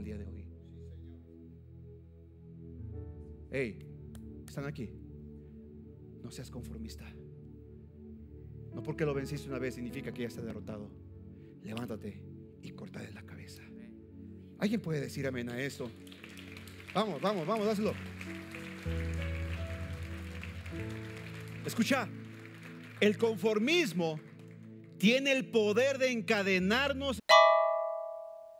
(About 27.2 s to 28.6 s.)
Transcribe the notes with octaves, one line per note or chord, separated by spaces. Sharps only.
D#5 E5 G#5 B5 C#6 D6